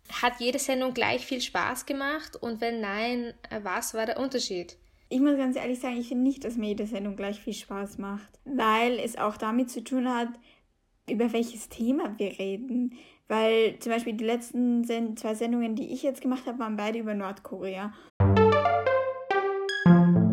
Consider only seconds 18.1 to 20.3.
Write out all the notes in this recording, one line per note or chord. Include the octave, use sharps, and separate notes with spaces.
G2
A4
D5
F5
C5
G4
G#6
F3
A2